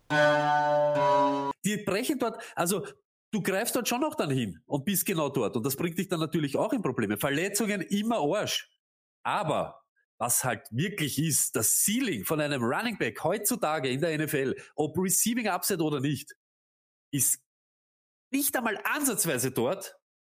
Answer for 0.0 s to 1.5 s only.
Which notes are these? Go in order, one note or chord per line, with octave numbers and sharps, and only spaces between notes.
D3
C#3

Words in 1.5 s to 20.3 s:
Die brechen dort, also du greifst dort schon noch dann hin und bist genau dort. Und das bringt dich dann natürlich auch in Probleme. Verletzungen immer Arsch. Aber was halt wirklich ist, das Ceiling von einem Running Back heutzutage in der NFL, ob Receiving Upside oder nicht, ist nicht einmal ansatzweise dort,